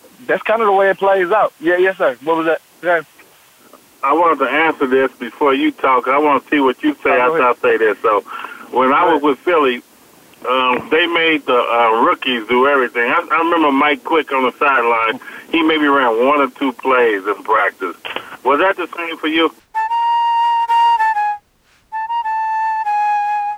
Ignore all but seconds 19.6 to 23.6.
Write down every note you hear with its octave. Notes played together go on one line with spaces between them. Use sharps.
A5
A#5
A#5
A5
G#5
A5
A#5
A5
G#5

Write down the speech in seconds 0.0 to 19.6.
that's kind of the way it plays out. Yeah, yes, sir. What was that? Yeah. I wanted to answer this before you talk. I want to see what you say Oh, after I say this. So, when I was with Philly, um, they made the uh, rookies do everything. I, I remember Mike Quick on the sideline. He maybe ran one or two plays in practice. Was that the same for you?